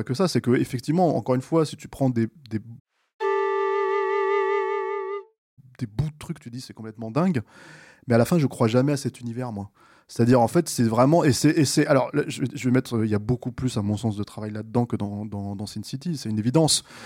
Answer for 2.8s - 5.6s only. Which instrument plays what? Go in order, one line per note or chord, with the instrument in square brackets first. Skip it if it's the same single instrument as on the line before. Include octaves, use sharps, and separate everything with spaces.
[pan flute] G4 [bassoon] A4